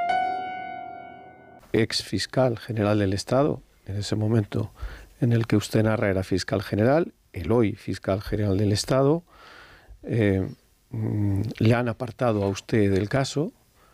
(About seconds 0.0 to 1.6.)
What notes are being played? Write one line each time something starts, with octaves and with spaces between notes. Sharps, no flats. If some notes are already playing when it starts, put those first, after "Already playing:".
Already playing: F5
F#5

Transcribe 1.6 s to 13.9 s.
ex fiscal general del Estado, en ese momento en el que usted narra era fiscal general, el hoy fiscal general del Estado, eh, mm, le han apartado a usted del caso